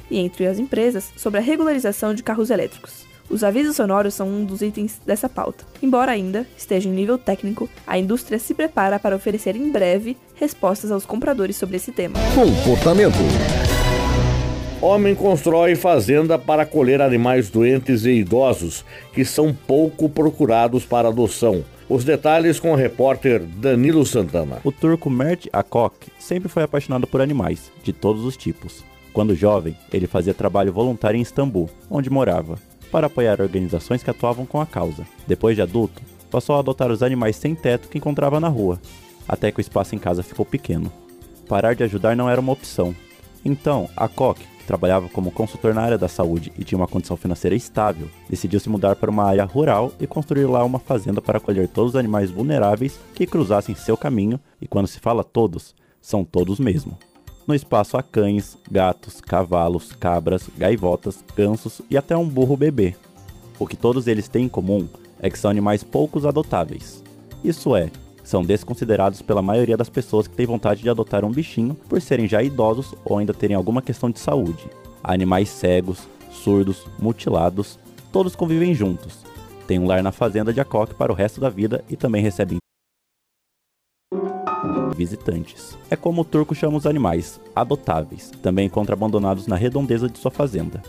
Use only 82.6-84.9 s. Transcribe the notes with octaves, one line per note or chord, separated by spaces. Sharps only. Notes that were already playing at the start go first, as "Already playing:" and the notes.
F#3 G3 F4
F#5
A5 D#6
E1 B1 F#2
D#3 G3 C4 F#4 C5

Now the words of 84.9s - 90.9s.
visitantes. É como o turco chama os animais, adotáveis. Também encontra abandonados na redondeza de sua fazenda.